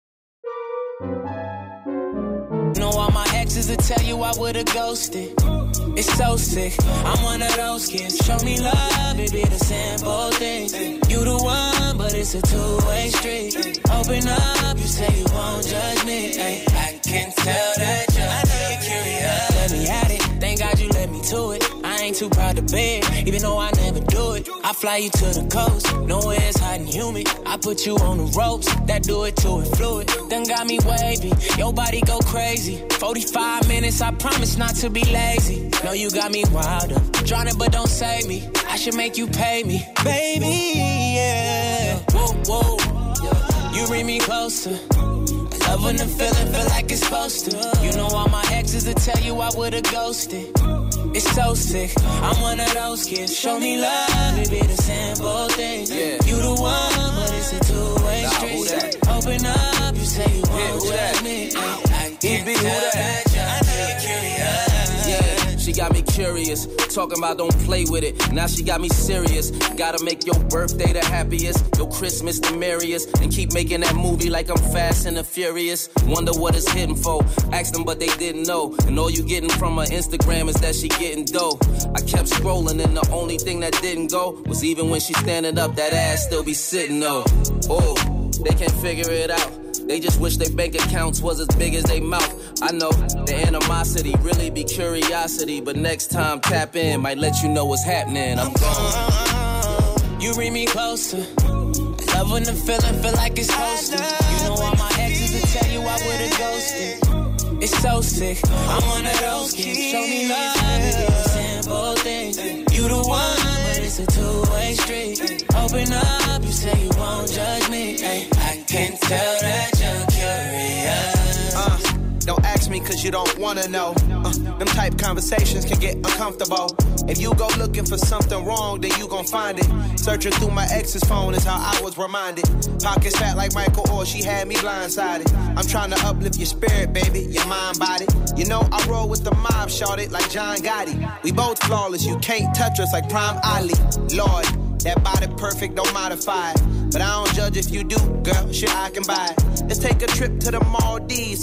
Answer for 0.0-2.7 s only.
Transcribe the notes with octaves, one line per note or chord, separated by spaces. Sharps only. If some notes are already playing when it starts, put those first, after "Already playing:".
A#4 B4 D6
F#2 C4 B4
G2 E5 G#5 A5
C#4 F#4 C5
B1 G#3 D5
D#3 E3 A3 A4 A#4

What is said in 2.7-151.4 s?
know all my exes will tell you I would've ghosted. It's so sick. I'm one of those kids. Show me love, it be the simple things. You the one, but it's a two-way street. Open up, you say you won't judge me. Ay, I can tell that you're curious. Let me at it. Thank God you let me to it. Ain't too proud to beg, even though I never do it. I fly you to the coast, nowhere it's hot and humid. I put you on the ropes, that do it to it fluid. Done got me wavy, your body go crazy. 45 minutes, I promise not to be lazy. No, you got me wilder, drowning but don't save me. I should make you pay me, baby, yeah. Whoa, whoa, you bring me closer. Love when the feeling feel like it's supposed to. You know all my exes will tell you I would've ghosted. It's so sick. I'm one of those kids. Show me love, it be the simple things. You the one, but it's a two-way street. Open up, you say you won't judge me. I can't tell that you're curious. Yeah, she got me curious. Talking about don't play with it. Now she got me serious. Gotta make your birthday the happiest, your Christmas the merriest, and keep making that movie like I'm fast and the furious. Wonder what it's hitting for. Ask them, but they didn't know. And all you getting from her Instagram is that she getting dough. I kept scrolling, and the only thing that didn't go was even when she standing up, that ass still be sitting though. Oh, they can't figure it out. They just wish their bank accounts was as big as they mouth. I know the animosity really be curiosity, but next time tap in might let you know what's happening. I'm gone. You read me closer. Love when the feeling feel like it's to. You know all my exes will tell you I would've ghosted. It's so sick. I'm one of those kids. Show me love, simple things. You the one, it's a two-way street. Open up, you say you won't judge me. Ay, I can tell that me cause you don't wanna know. Uh, them type conversations can get uncomfortable. If you go looking for something wrong, then you gon' find it. Searching through my ex's phone is how I was reminded. Pockets fat like Michael or she had me blindsided. I'm trying to uplift your spirit, baby, your mind, body. You know I roll with the mob, shorted like John Gotti. We both flawless, you can't touch us like Prime Ali. Lord, that body perfect, don't modify it. But I don't judge if you do, girl, shit I can buy it. Let's take a trip to the Maldives,